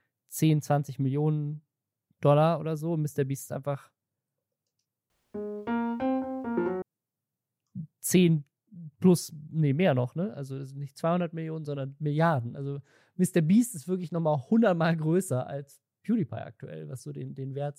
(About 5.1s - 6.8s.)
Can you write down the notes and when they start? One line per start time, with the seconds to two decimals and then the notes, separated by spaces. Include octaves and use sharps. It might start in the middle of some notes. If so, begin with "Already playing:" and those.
5.34 G#3
5.67 A#3
6.00 C4
6.22 C4
6.44 A#3
6.57 F3
6.66 F#3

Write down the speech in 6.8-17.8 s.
10 plus, nee, mehr noch, ne? Also nicht 200 Millionen, sondern Milliarden. Also Mr. Beast ist wirklich nochmal 100 mal größer als PewDiePie aktuell, was so den, den Wert